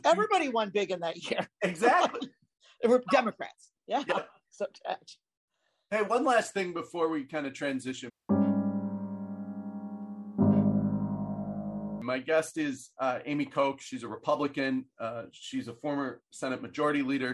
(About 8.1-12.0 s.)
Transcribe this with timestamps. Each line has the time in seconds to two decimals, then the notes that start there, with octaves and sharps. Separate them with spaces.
8.29 G#2 G3 C#4 G4
10.38 G#1 G#2 G3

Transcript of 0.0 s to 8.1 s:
Oh, everybody won big in that year. Exactly. they were Democrats. Yeah. yeah. So Hey, one last thing before we kind of transition.